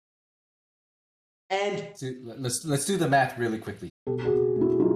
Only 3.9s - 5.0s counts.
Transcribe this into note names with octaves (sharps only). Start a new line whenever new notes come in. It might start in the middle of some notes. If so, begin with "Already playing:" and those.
B2 G4 A4
F#4 G#4
B2
A3
E4 F#4
F#3 D#4 F4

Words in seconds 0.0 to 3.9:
And So, let's let's do the math really quickly.